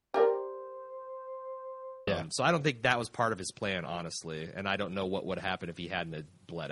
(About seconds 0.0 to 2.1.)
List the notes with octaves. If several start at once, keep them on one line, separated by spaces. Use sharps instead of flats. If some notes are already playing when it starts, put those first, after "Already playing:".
G4 A#4 C5 D5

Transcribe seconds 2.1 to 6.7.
Yeah. So I don't think that was part of his plan, honestly. And I don't know what would happen if he hadn't bled